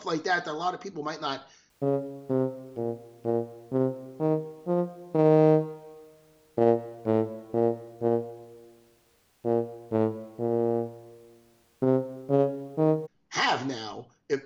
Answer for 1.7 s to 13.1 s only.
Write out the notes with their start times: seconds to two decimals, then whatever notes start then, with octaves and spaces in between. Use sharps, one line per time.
1.82 C#3
2.30 C3
2.77 A#2
3.24 A#2
3.72 C3
4.20 D#3
4.67 F3
5.15 D#3
6.58 A#2
7.06 A2
7.54 A#2
8.02 A#2
9.45 A#2
9.91 A2
10.40 A#2
11.82 C3
12.29 C#3
12.77 D#3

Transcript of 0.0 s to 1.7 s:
like that that a lot of people might not